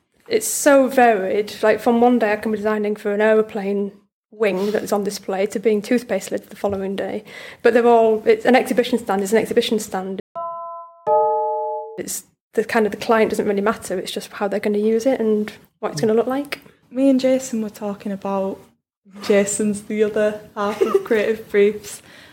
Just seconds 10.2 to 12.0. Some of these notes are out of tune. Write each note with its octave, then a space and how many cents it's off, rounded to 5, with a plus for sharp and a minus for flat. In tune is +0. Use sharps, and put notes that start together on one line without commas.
E5 +45 B5 +45 E6 +5
A4 +15 D#5 -20 G#5 +45